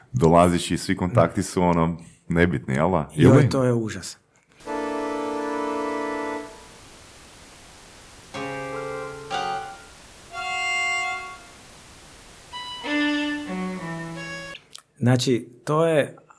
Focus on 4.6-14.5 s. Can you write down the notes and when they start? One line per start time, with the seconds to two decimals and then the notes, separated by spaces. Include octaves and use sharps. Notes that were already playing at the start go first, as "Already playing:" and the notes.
4.66 A#3 D4 E4 A4 B4
8.34 C#3 G4 C5 C#5 G5
8.73 A4 C6 F6
9.31 F#3 G4 G#4 F5 F#5
10.33 F#4 F5
12.51 B5
12.84 D4
13.47 F#3
13.79 E3
14.15 C#5